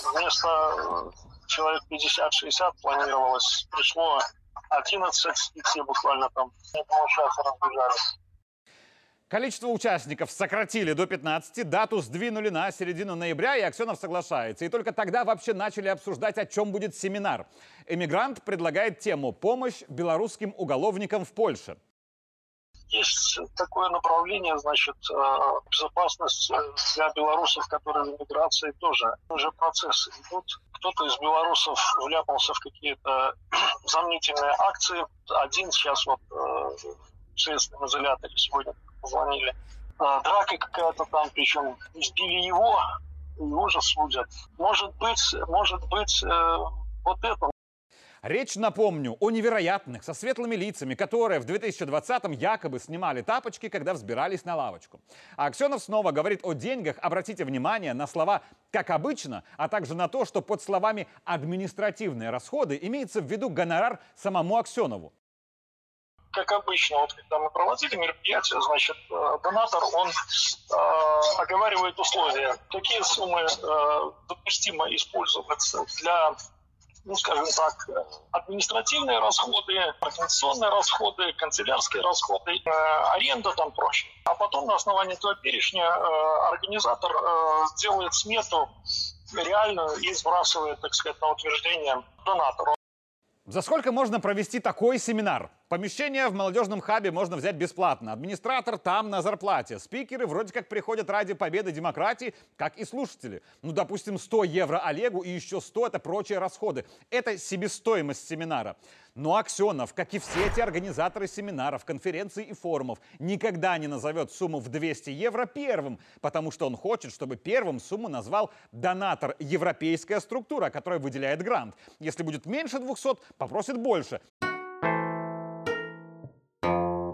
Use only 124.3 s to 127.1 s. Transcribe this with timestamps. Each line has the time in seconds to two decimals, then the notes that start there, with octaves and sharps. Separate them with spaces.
124.42 F#4
124.83 E3 A3 C5
125.66 A#4
126.63 F2 F3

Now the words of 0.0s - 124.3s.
вместо э, человек 50-60 планировалось, пришло 11, и все буквально там не получается разбежались. Количество участников сократили до 15, дату сдвинули на середину ноября, и Аксенов соглашается. И только тогда вообще начали обсуждать, о чем будет семинар. Эмигрант предлагает тему «Помощь белорусским уголовникам в Польше». Есть такое направление, значит, э, безопасность для белорусов, которые в эмиграции тоже. Уже процессы идут. Кто-то из белорусов вляпался в какие-то сомнительные акции. Один сейчас вот э, следственном изоляторе сегодня позвонили. А, драка какая-то там, причем избили его, его же судят. Может быть, может быть, э, вот это. Речь, напомню, о невероятных, со светлыми лицами, которые в 2020-м якобы снимали тапочки, когда взбирались на лавочку. А Аксенов снова говорит о деньгах. Обратите внимание на слова «как обычно», а также на то, что под словами «административные расходы» имеется в виду гонорар самому Аксенову как обычно, вот когда мы проводили мероприятие, значит, э, донатор, он э, оговаривает условия, какие суммы э, допустимо использовать для ну, скажем так, административные расходы, организационные расходы, канцелярские расходы, э, аренда там прочее. А потом на основании этого перечня э, организатор э, делает смету реальную и сбрасывает, так сказать, на утверждение донатору. За сколько можно провести такой семинар? Помещение в молодежном хабе можно взять бесплатно. Администратор там на зарплате. Спикеры вроде как приходят ради победы демократии, как и слушатели. Ну, допустим, 100 евро Олегу и еще 100 это прочие расходы. Это себестоимость семинара. Но Аксенов, как и все эти организаторы семинаров, конференций и форумов, никогда не назовет сумму в 200 евро первым, потому что он хочет, чтобы первым сумму назвал донатор, европейская структура, которая выделяет грант. Если будет меньше 200, попросит больше.